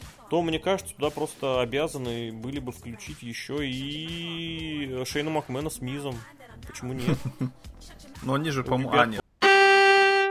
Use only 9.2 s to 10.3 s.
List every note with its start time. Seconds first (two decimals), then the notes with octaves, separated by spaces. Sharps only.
9.42 G4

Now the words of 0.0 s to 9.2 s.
то, мне кажется, туда просто обязаны были бы включить еще и Шейна Макмена с Мизом. Почему нет? Но они же, по-моему, а, нет.